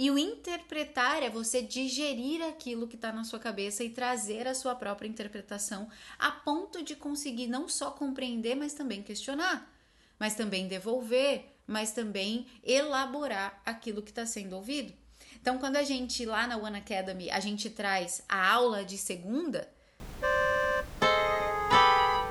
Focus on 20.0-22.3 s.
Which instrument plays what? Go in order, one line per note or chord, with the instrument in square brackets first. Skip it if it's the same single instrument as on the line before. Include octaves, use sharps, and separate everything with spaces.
[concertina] C5 D5
[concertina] G#4 [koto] A4 C5 [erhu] D#5
[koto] G4 A4 B4 [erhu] B5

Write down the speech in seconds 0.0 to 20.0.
E o interpretar é você digerir aquilo que está na sua cabeça e trazer a sua própria interpretação a ponto de conseguir não só compreender, mas também questionar, mas também devolver, mas também elaborar aquilo que está sendo ouvido. Então, quando a gente lá na One Academy a gente traz a aula de segunda,